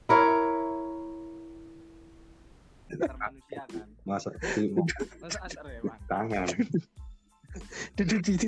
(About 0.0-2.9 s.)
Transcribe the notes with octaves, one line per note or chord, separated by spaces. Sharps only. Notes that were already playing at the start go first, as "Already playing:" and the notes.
E4 A#4 C#5